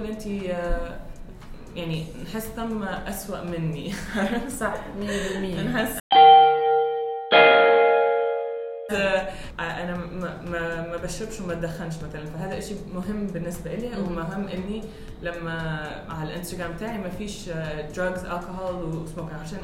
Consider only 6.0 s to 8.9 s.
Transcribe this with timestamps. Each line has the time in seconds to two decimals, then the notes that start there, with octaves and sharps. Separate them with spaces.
6.12 A#4 G5
7.32 A#4 C#5 D#5 F5 G#5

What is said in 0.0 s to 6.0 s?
انت آه، يعني نحس ثم أسوأ مني. صح. 100% نحس